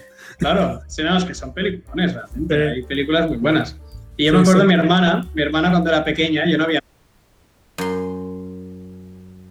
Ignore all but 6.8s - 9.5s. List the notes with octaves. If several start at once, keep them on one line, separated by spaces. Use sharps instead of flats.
F#2 C6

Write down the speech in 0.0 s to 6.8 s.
Claro, sí, no, es que son películas, realmente. Hay películas muy buenas. Y yo me acuerdo de mi hermana, mi hermana cuando era pequeña, yo no había